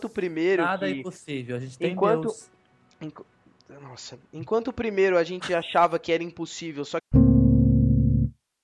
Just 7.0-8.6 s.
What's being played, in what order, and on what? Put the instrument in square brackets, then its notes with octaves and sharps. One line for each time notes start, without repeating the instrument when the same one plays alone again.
[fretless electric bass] C#2 A2 A#3 C4